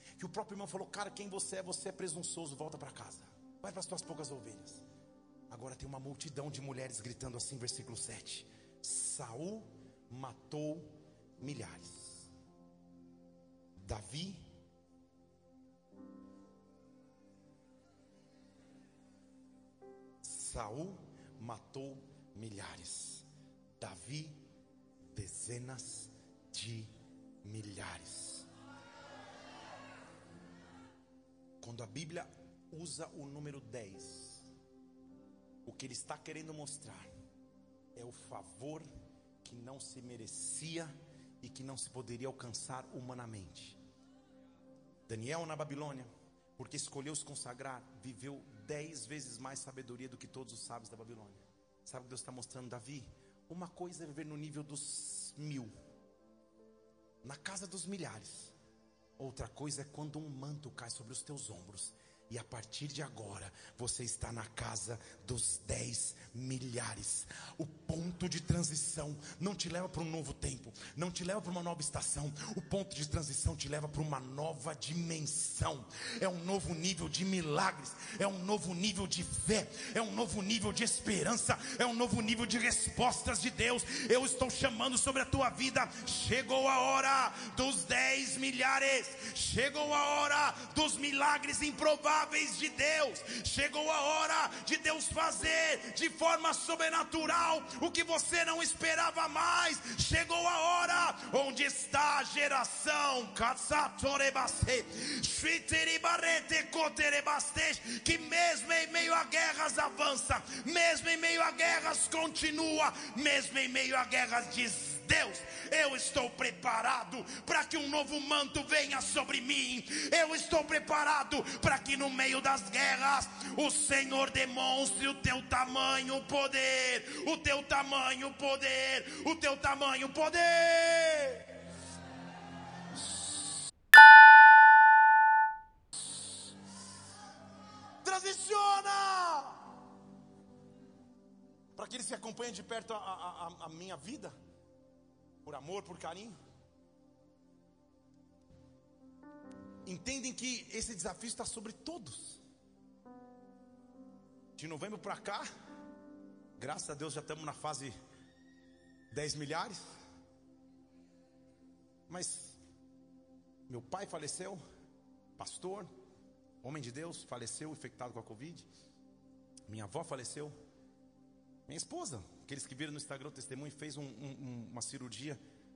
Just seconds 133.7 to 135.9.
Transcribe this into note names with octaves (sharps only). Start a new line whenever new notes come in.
A5 F#6 A6